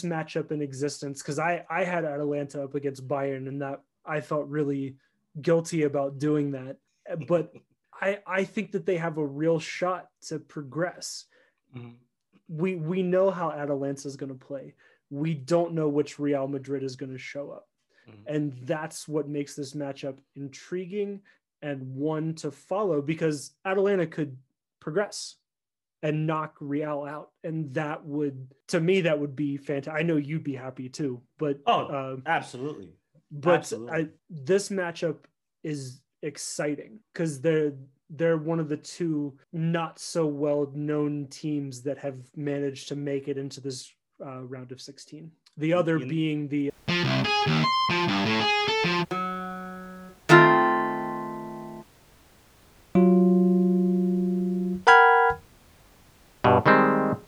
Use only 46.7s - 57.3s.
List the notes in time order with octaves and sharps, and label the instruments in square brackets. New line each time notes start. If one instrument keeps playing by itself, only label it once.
[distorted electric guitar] F3
C2
G#4
D#2
C6
F3
G2
A2
G#4
A4
F3
[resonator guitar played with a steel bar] F#3
D#3 A3 C4 F4
[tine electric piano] F#3 F4
A#4 F#5 G5 B5 F6 G#6
[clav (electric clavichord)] G2 B2
D#3 G3 G#3 C4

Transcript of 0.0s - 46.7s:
matchup in existence because I I had Atalanta up against Bayern and that I felt really guilty about doing that, but I I think that they have a real shot to progress. Mm-hmm. We we know how Atalanta is going to play. We don't know which Real Madrid is going to show up. Mm-hmm. And that's what makes this matchup intriguing and one to follow because Atalanta could progress and knock Real out. And that would, to me, that would be fantastic. I know you'd be happy too, but oh, um, absolutely. But absolutely. I, this matchup is exciting because they're they're one of the two not so well known teams that have managed to make it into this uh, round of 16. The other being the